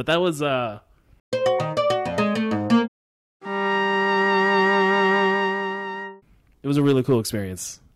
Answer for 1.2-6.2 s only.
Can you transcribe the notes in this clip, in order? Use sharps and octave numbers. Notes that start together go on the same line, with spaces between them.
C5
F#4
D#3
D5
F#4
F2
G#3
A3
G#2
A#3
G3 A#5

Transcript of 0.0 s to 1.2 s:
But that was uh,